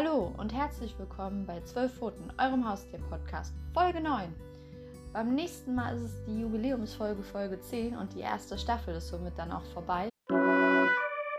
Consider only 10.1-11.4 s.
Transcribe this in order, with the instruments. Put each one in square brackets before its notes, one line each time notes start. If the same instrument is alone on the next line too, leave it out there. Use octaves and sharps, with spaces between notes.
[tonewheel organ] F#3 C#4 E4 [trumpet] B4
[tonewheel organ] D5